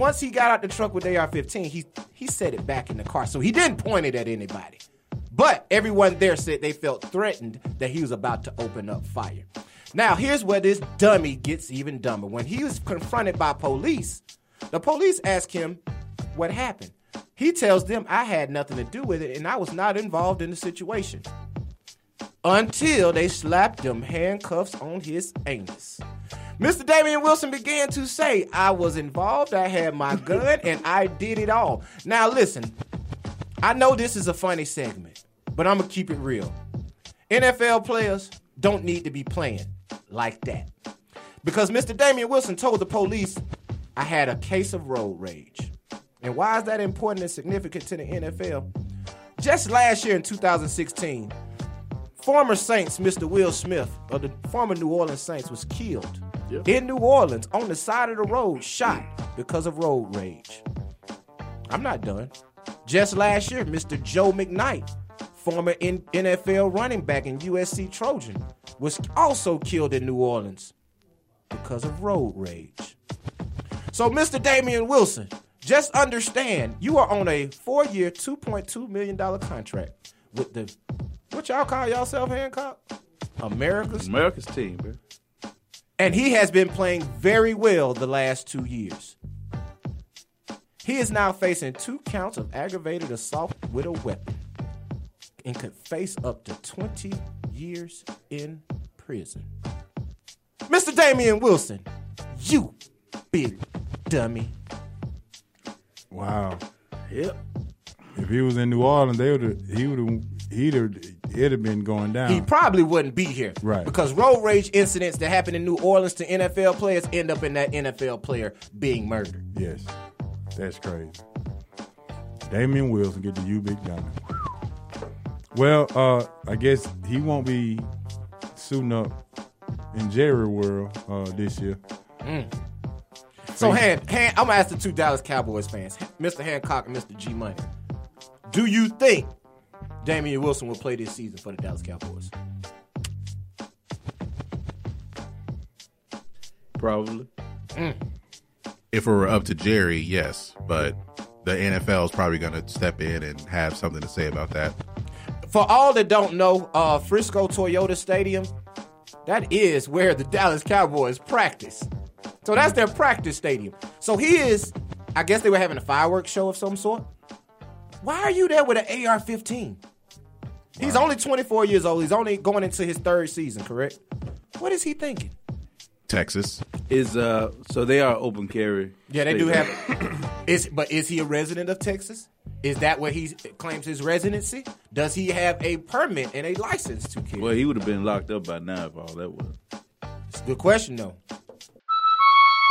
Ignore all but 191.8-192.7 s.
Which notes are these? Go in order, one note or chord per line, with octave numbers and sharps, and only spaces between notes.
E6
E6
C#6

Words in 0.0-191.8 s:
Once he got out the truck with AR-15, he he set it back in the car, so he didn't point it at anybody. But everyone there said they felt threatened that he was about to open up fire. Now here's where this dummy gets even dumber. When he was confronted by police, the police ask him what happened. He tells them I had nothing to do with it and I was not involved in the situation. Until they slapped them handcuffs on his anus. Mr. Damien Wilson began to say, I was involved, I had my gun, and I did it all. Now listen, I know this is a funny segment, but I'm gonna keep it real. NFL players don't need to be playing like that. Because Mr. Damien Wilson told the police, I had a case of road rage. And why is that important and significant to the NFL? Just last year in 2016, former Saints, Mr. Will Smith, of the former New Orleans Saints, was killed in New Orleans on the side of the road, shot because of road rage. I'm not done. Just last year, Mr. Joe McKnight, former NFL running back and USC Trojan, was also killed in New Orleans because of road rage. So, Mr. Damien Wilson, just understand you are on a four year, $2.2 million contract with the, what y'all call yourself, Hancock? America's America's team, bro. and he has been playing very well the last two years. He is now facing two counts of aggravated assault with a weapon and could face up to 20 years in prison. Mr. Damien Wilson, you big dummy. Wow. Yep. If he was in New Orleans, they would have. He would have. He'd have. It'd have been going down. He probably wouldn't be here. Right. Because road rage incidents that happen in New Orleans to NFL players end up in that NFL player being murdered. Yes, that's crazy. Damien Wilson get the U big diamond. Well, uh, I guess he won't be suiting up in Jerry World uh, this year. So, Han, Han, I'm gonna ask the two Dallas Cowboys fans, Mr. Hancock and Mr. G Money. Do you think Damien Wilson will play this season for the Dallas Cowboys? Probably. If it were up to Jerry, yes, but the NFL is probably going to step in and have something to say about that. For all that don't know, uh, Frisco Toyota Stadium, that is where the Dallas Cowboys practice. So that's their practice stadium. So he is, I guess they were having a fireworks show of some sort. Why are you there with an AR 15? He's only 24 years old. He's only going into his third season, correct? What is he thinking? Texas. Is uh so they are open carry. Yeah, they do have. is but is he a resident of Texas? Is that where he claims his residency? Does he have a permit and a license to carry? Well, he would have been locked up by now if all that was. It's a good question though.